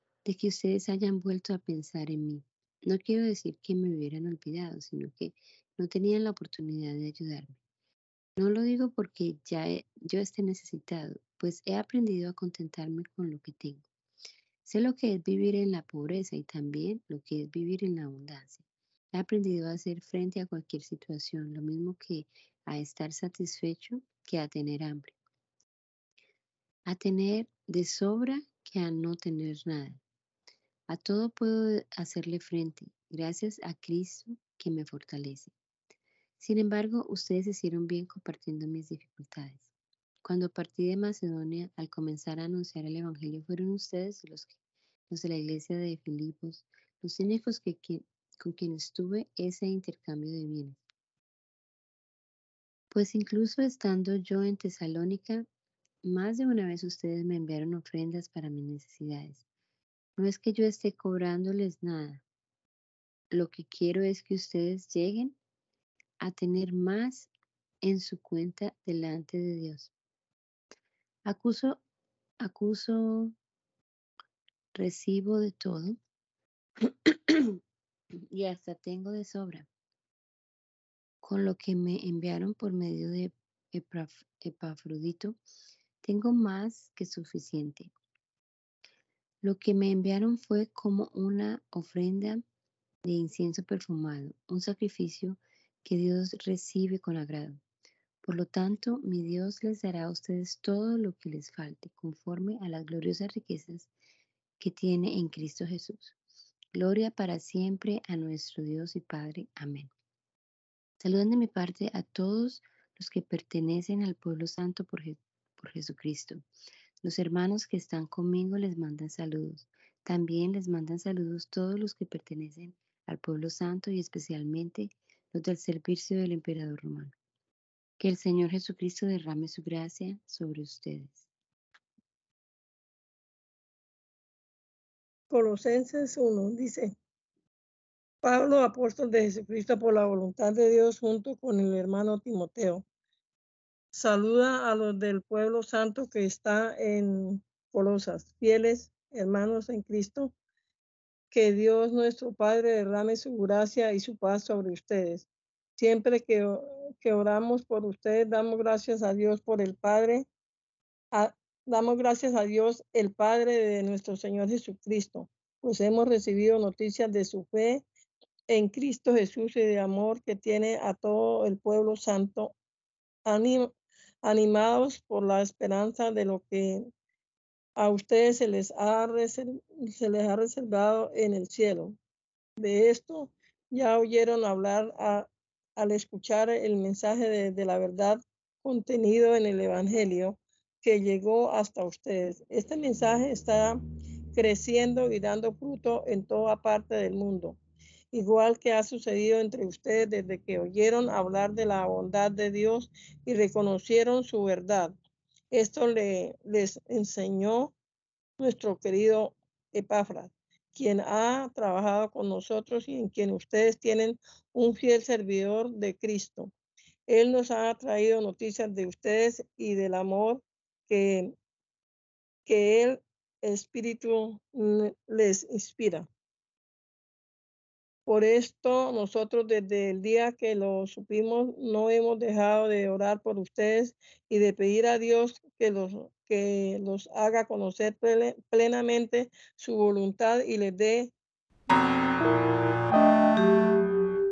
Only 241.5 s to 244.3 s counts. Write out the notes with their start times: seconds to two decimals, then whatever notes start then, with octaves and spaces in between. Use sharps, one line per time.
241.70 F1 B2 C4 A#5
242.21 A#2 E4 A#4
242.92 A3 D4 D#5 G5
243.37 F#3 G4